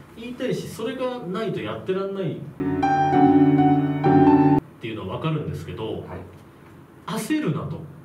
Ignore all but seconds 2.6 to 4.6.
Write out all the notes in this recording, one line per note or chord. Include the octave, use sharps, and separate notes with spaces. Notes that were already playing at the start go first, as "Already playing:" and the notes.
Already playing: F#2 D3 F#3
G5
F#2 D3 F#3 F#5
F#5
F#2 D3 F#3 G5
A5